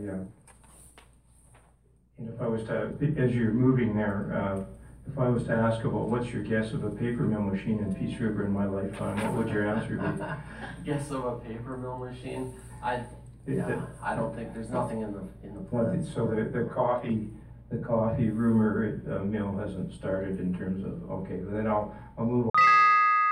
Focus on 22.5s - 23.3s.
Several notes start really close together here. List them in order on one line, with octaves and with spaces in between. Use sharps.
D#6 B6 E7 C7 G#6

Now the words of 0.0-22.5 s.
uh, and if I was to, as you're moving there, uh, if I was to ask about what's your guess of a paper mill machine in Peace River in my lifetime, what would your answer be? Guess of a paper mill machine, I, It- yeah, I don't think, there's nothing in the, in the Well, plans. so the, the coffee, the coffee rumor uh, mill hasn't started in terms of, okay, then I'll, I'll move